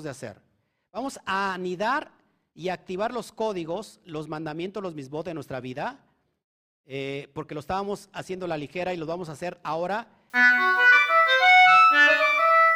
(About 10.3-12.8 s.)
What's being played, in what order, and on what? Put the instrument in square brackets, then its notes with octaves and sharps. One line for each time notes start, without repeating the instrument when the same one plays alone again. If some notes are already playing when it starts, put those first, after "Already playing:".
[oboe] B3
F#4
B4
D6
E5
C5
F#5
E6
D4
D#5
D6
E5